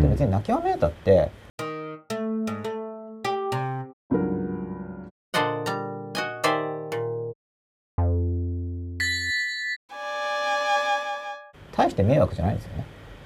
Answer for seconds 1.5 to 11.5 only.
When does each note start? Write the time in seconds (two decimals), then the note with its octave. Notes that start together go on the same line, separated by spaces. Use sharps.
1.59 D#3
2.10 A3
2.47 G#2
2.64 A3
3.25 G4
3.52 C3
4.10 G#1 C#2 G2 F#3 A#4
5.34 A#2 D3 C5 D5 D#5 F#5
5.66 G3 A#5
6.15 F#4 D#5 G#5
6.44 D#3 G4 C5 D5 E5 G#5
6.92 A#2
7.98 F2
9.00 A6 B6
9.96 D5 G#5